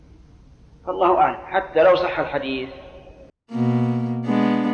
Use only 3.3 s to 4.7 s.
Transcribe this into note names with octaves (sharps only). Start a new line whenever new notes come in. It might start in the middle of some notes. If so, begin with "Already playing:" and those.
B2 A#3
G#3 B3 D4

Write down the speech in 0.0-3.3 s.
فالله أعلم. حتى لو صح الحديث